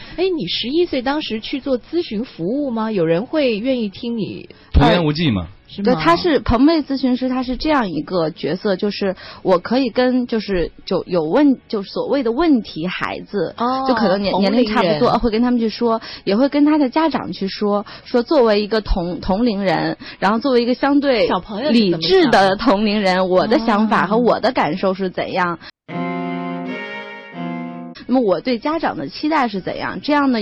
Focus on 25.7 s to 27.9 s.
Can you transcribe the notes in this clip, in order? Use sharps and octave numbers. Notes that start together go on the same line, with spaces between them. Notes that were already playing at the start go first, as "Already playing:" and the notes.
F3 F#3 C4
G#3 A#4 C#5
F3 B3 E4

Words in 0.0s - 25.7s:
哎，你十一岁当时去做咨询服务吗？有人会愿意听你？童言无忌吗？对，他是朋辈咨询师，他是这样一个角色，就是我可以跟就是就有问就所谓的问题孩子，就可能年年龄差不多，会跟他们去说，也会跟他的家长去说，说作为一个同同龄人，然后作为一个相对小朋友理智的同龄人，我的想法和我的感受是怎样？